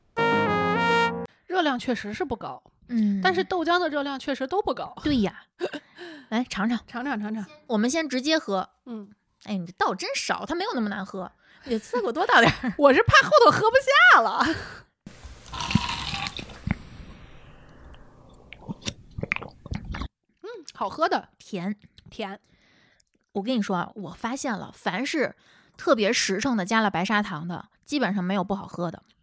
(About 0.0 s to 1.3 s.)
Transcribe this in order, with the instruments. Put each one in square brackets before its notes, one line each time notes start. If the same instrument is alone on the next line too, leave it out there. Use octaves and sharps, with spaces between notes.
[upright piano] G#1 [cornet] A#4
[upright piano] G#2
[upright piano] F2 [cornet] G#4
[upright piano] F2
[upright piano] A#3 [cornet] A#4
[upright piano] A#3